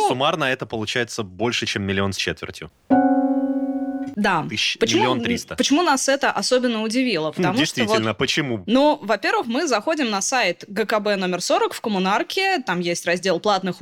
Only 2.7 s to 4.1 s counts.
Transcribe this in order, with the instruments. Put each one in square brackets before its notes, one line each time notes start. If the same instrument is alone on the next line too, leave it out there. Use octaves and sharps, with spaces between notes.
[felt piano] C4 C#4 F#5